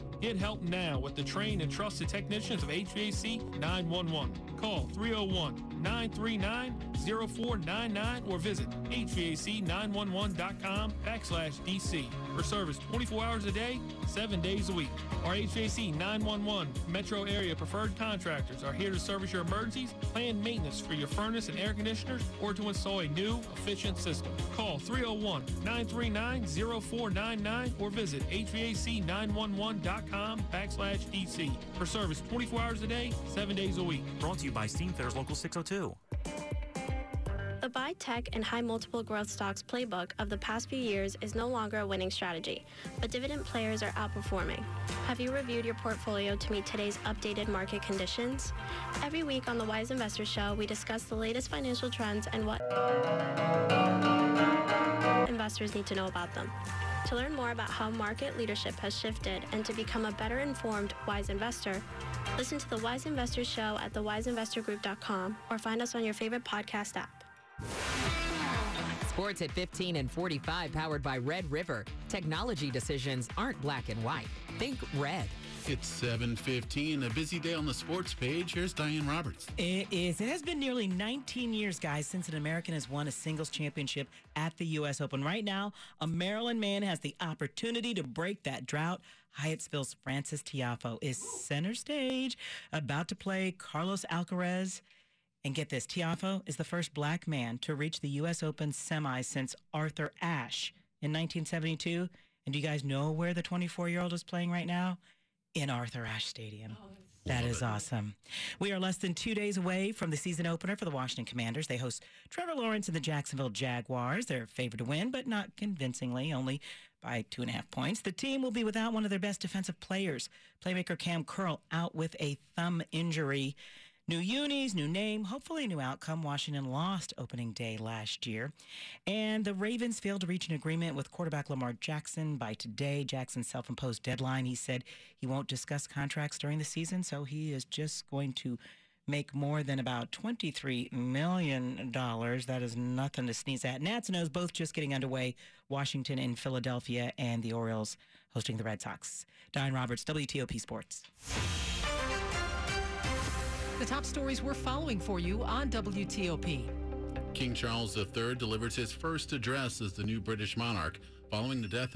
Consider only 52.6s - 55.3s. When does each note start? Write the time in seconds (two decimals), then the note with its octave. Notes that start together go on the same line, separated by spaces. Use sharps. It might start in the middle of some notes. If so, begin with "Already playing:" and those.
Already playing: B2
52.70 G3
52.76 B3
52.88 C#3
53.03 E3 G#3
53.20 C#3
53.37 E3 G#3
53.54 A2
53.70 F#3 A#3 D4
53.85 A2
54.02 F#3 A#3 D4
54.19 D3
54.35 G3 A#3 D#4 G#4
54.53 D3
54.68 G3 A#3 D#4 G#4
54.84 A#2
55.01 F#3 B3 D#4 G4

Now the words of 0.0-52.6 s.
Get help now with the trained and trusted technicians of HVAC 911. Call 301 939 0499 or visit HVAC911.com backslash DC for service 24 hours a day, 7 days a week. Our HVAC 911 metro area preferred contractors are here to service your emergencies, plan maintenance for your furnace and air conditioners, or to install a new, efficient system. Call 301 939 0499 or visit HVAC911.com backslash DC for service 24 hours a day, 7 days a week. Brought to you by Steamfitters Local 602. The buy tech and high multiple growth stocks playbook of the past few years is no longer a winning strategy, but dividend players are outperforming. Have you reviewed your portfolio to meet today's updated market conditions? Every week on the Wise Investor Show, we discuss the latest financial trends and what